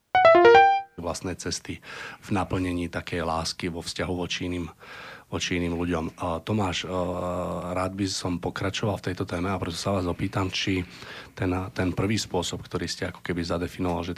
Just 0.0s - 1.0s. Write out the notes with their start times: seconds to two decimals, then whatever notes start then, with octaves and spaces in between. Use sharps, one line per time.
0.15 F#5
0.25 E5
0.35 F4
0.45 A#4
0.55 G5